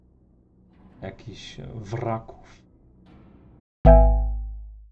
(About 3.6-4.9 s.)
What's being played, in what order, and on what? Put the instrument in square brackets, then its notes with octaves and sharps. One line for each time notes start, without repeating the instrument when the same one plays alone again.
[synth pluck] G#1 B3 E5 G5 G#5